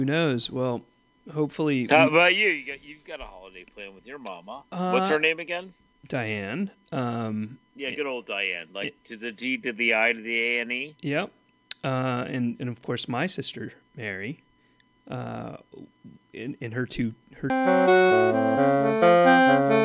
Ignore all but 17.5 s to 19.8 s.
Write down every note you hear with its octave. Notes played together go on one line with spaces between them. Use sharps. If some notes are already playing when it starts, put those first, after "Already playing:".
Already playing: C4
F#3
F#4
A2
C4
C#3
A3
F3
C4
C#3
A3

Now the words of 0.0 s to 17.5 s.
knows? Well, hopefully, How about you? You got you've got a holiday plan with your mama. What's Uh, her name again? Diane. Um, Yeah, good old Diane. Like to the D to the I to the A and E. Yep. Uh, and and of course my sister Mary, uh, and, and her two her